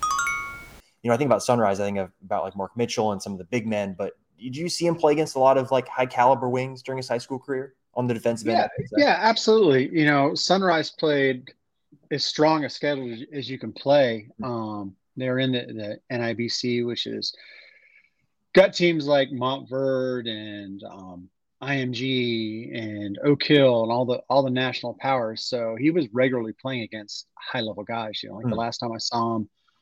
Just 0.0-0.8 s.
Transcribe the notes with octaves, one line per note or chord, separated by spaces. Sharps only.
D#6
C#6
F6
C#7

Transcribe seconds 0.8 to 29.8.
you know, I think about Sunrise, I think about like Mark Mitchell and some of the big men, but did you see him play against a lot of like high caliber wings during his high school career on the defensive yeah, end? Yeah, absolutely. You know, Sunrise played as strong a schedule as you can play. Mm-hmm. Um, they're in the, the NIBC, which is got teams like Montverde and um, IMG and Oak Hill and all the all the national powers. So he was regularly playing against high level guys. You know, like mm. the last time I saw him